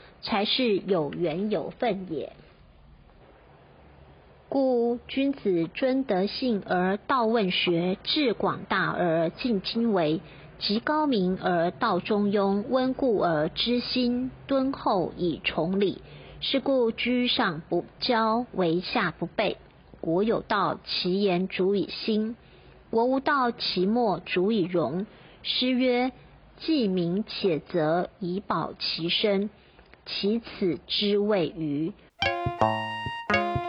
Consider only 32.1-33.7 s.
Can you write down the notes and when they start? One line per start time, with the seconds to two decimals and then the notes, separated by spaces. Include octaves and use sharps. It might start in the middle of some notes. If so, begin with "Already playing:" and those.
32.22 F4 C#5 G5
32.61 A2 A#5
33.30 G#3 F4 C#5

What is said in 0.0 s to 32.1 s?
才是有缘有份也。故君子尊德性而道问学，志广大而尽经为。极高明而道中庸，温故而知新，敦厚以崇礼。是故居上不骄，为下不悖。国有道，其言足以兴；国无道，其末足以荣。诗曰：“既明且泽，以保其身。”其此之谓于